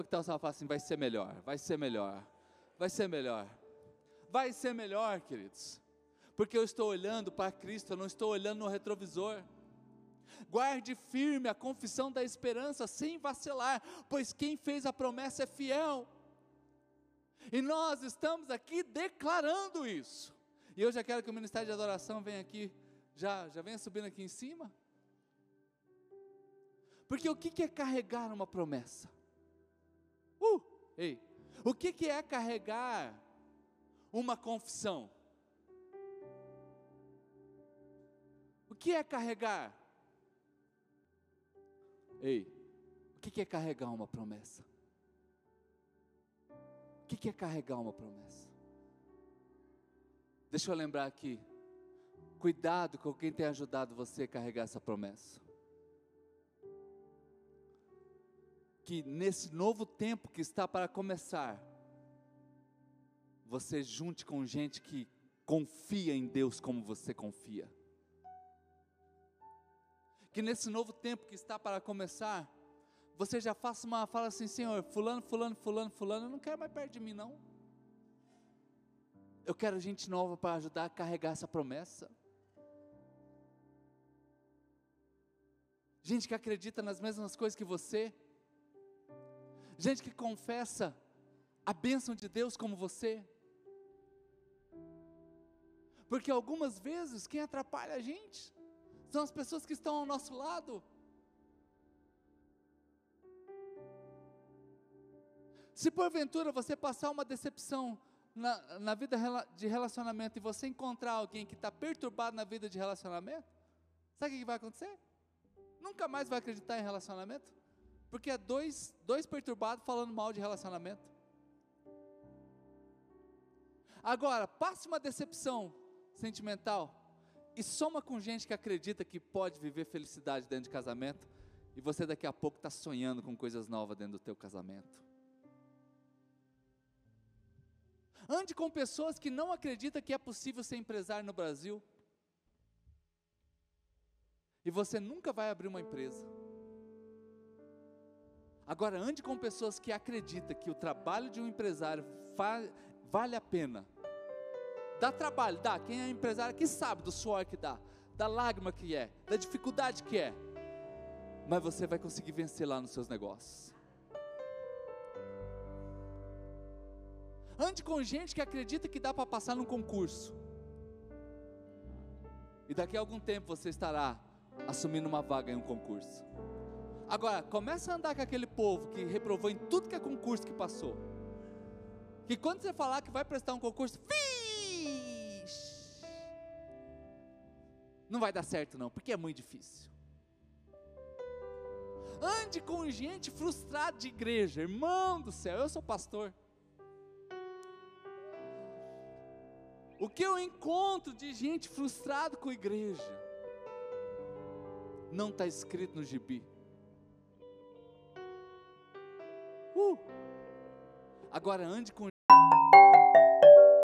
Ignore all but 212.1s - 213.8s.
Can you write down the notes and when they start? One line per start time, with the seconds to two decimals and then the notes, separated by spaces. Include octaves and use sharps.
212.30 C#4 B5
212.52 A#5
212.73 G4 C#5 G5
212.94 F#5
213.14 C#4 E5
213.43 D5
213.56 G4 B4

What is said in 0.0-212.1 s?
que está ao seu assim, vai ser melhor, vai ser melhor, vai ser melhor. Vai ser melhor, queridos. Porque eu estou olhando para Cristo, eu não estou olhando no retrovisor. Guarde firme a confissão da esperança sem vacilar, pois quem fez a promessa é fiel. E nós estamos aqui declarando isso. E eu já quero que o Ministério de Adoração venha aqui já, já venha subindo aqui em cima. Porque o que, é carregar uma promessa? Uh, ei, o que é carregar uma confissão? O que é carregar? Ei, o que é carregar uma promessa? O que é carregar uma promessa? Deixa eu lembrar aqui. Cuidado com quem tem ajudado você a carregar essa promessa. Que nesse novo tempo que está para começar, você junte com gente que confia em Deus como você confia. Que nesse novo tempo que está para começar, você já faça uma fala assim, Senhor, fulano, fulano, fulano, fulano, não quero mais perto de mim não. Eu quero gente nova para ajudar a carregar essa promessa. Gente que acredita nas mesmas coisas que você. Gente que confessa a bênção de Deus como você. Porque algumas vezes quem atrapalha a gente são as pessoas que estão ao nosso lado. Se porventura você passar uma decepção na, na vida de relacionamento e você encontrar alguém que está perturbado na vida de relacionamento, sabe o que vai acontecer? Nunca mais vai acreditar em relacionamento, porque é dois, dois perturbados falando mal de relacionamento. Agora, passe uma decepção sentimental e soma com gente que acredita que pode viver felicidade dentro de casamento e você daqui a pouco está sonhando com coisas novas dentro do teu casamento. Ande com pessoas que não acreditam que é possível ser empresário no Brasil. E você nunca vai abrir uma empresa. Agora, ande com pessoas que acreditam que o trabalho de um empresário vale a pena Dá trabalho, dá. Quem é empresário aqui sabe do suor que dá, da lágrima que é, da dificuldade que é. Mas você vai conseguir vencer lá nos seus negócios. Ande com gente que acredita que dá para passar num concurso. E daqui a algum tempo você estará assumindo uma vaga em um concurso. Agora, começa a andar com aquele povo que reprovou em tudo que é concurso que passou. Que quando você falar que vai prestar um concurso, não vai dar certo não, porque é muito difícil. Ande com gente frustrada de igreja, irmão do céu, eu sou pastor. O que eu encontro de gente frustrada com a igreja, não está escrito no gibi. Uh! Agora ande com